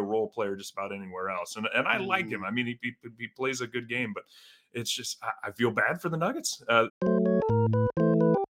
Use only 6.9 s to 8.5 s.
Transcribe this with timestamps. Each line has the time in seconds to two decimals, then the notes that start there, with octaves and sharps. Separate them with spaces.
7.02 F#3 A3 C5
7.26 C#5
7.42 A4
7.49 A2 A#4
7.73 B4
7.97 E3 A3 C5
8.21 B4
8.34 G4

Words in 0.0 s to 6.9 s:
role player just about anywhere else, and and I like him. I mean, he, he, he plays a good game, but it's just I, I feel bad for the Nuggets. Uh,